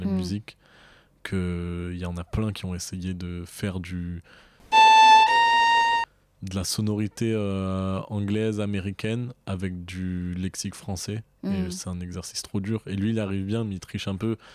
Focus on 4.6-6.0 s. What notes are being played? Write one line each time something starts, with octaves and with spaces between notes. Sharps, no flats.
A5
A#5